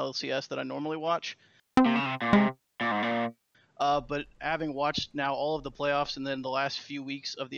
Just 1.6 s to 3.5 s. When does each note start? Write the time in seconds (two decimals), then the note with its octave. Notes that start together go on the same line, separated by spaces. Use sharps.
1.77 C4
1.85 C3 A#3
1.96 C#3
2.05 C3
2.22 A#2
2.33 C3 G#3
2.81 A#2
2.91 G#2
3.03 A#2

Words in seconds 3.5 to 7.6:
Uh, but having watched now all of the playoffs and then the last few weeks of the